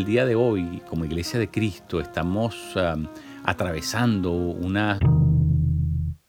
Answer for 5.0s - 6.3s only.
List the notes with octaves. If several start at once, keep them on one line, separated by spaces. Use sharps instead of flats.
E1 C3 D#3